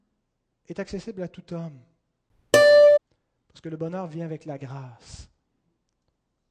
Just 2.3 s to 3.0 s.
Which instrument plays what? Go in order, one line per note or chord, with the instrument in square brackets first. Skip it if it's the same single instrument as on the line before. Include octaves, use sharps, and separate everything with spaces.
[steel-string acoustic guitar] D5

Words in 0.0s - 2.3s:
est accessible à tout homme,